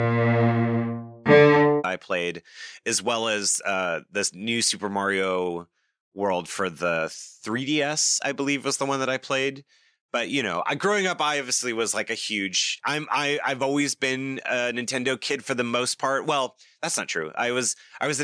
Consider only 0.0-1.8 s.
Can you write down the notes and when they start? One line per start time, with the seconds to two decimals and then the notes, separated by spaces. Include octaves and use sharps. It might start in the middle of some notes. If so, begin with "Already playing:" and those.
Already playing: A#2
1.28 D3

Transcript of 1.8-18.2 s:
I played, as well as uh, this new Super Mario World for the 3DS, I believe was the one that I played. But you know, I growing up, I obviously was like a huge. I'm I I've always been a Nintendo kid for the most part. Well, that's not true. I was I was a